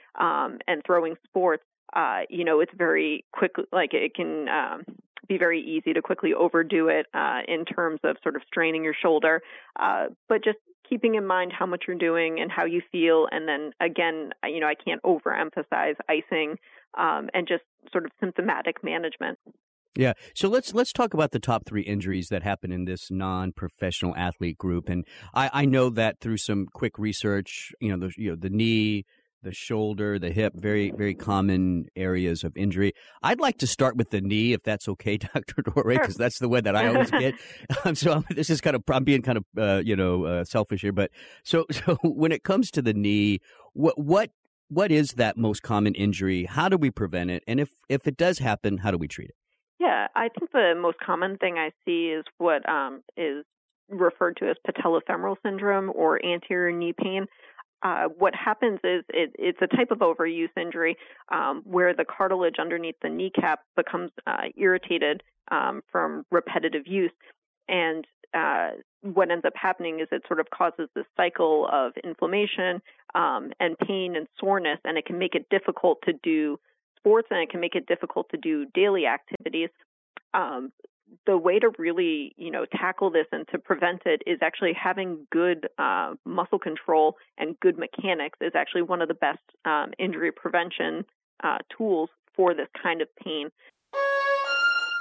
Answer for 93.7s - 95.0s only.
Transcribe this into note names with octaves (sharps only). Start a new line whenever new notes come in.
C#5
F6